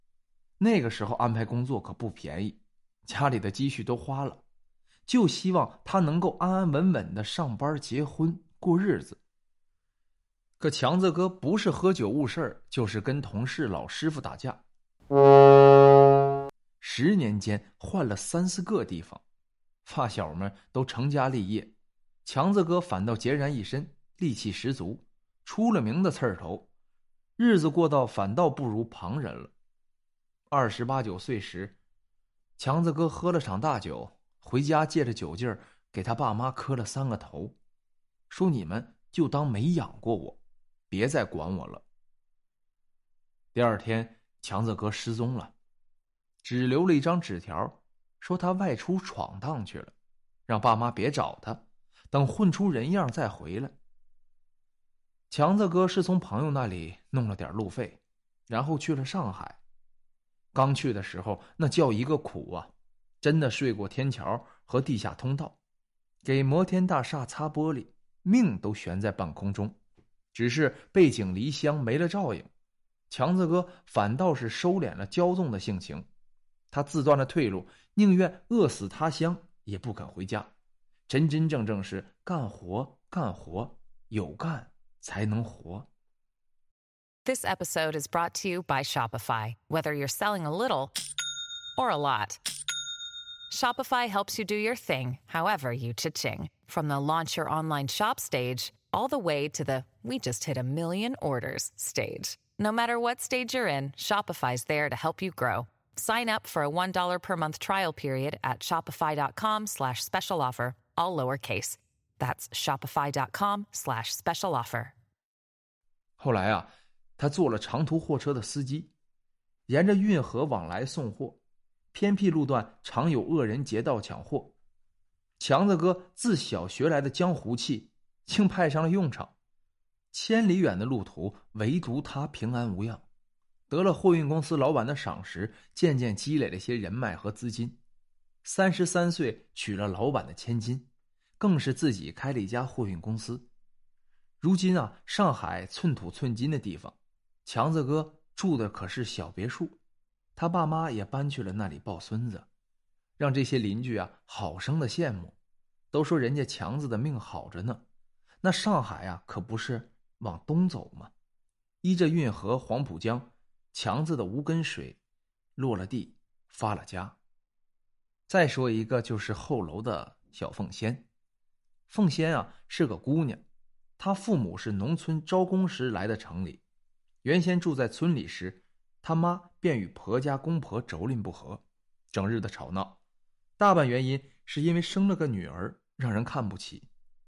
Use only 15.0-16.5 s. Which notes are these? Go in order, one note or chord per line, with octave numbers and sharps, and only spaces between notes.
C#3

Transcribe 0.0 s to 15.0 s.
那个时候安排工作可不便宜，家里的积蓄都花了，就希望他能够安安稳稳的上班、结婚、过日子。可强子哥不是喝酒误事就是跟同事老师傅打架，